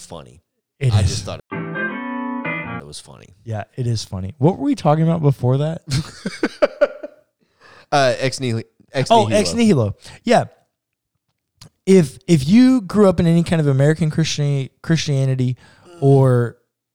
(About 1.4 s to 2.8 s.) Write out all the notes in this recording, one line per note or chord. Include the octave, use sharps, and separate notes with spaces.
E3 G3 A3 D4 G4
G#3 A3 F4 G4 C5
B3 C#4 A4
E3 D4 D#4 B4
F2 A#2 A#3